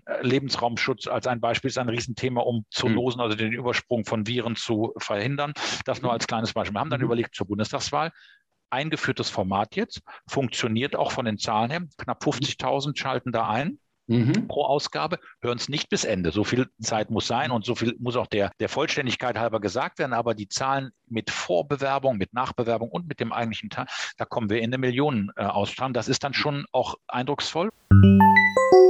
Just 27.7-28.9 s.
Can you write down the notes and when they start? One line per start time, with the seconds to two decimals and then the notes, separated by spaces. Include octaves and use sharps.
27.91 G2
28.03 G3
28.20 A5
28.36 B6
28.57 C5
28.72 F#4